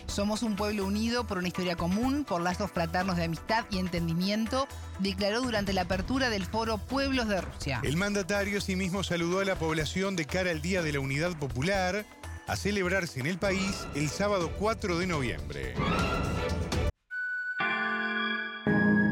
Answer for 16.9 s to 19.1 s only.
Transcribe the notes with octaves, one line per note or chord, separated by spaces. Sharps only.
F#6
A3 F4 G4 D6 G#6
F2 A#2 D#3 G#3 G#6